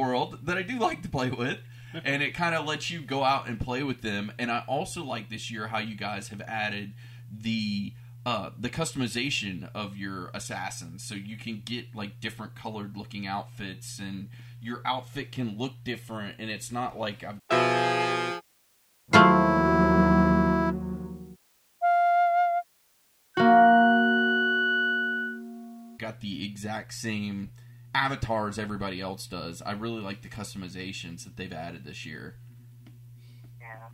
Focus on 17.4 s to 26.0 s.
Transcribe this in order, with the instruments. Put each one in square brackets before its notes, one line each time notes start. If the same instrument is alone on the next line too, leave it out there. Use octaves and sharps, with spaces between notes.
[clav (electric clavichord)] B2 E5 [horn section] F3 [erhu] G#4
[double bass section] D#2 F3 F#3 [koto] A3 F4 C5 [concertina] E4
[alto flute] F5
[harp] A#3 F#4 [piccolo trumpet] F#6